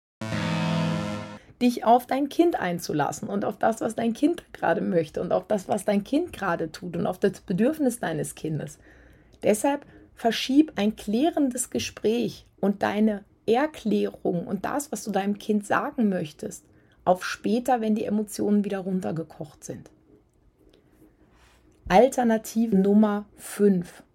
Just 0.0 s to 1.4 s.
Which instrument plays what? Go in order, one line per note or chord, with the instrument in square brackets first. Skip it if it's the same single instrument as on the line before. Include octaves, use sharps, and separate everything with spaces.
[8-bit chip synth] A2
[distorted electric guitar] E2 [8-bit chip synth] G#2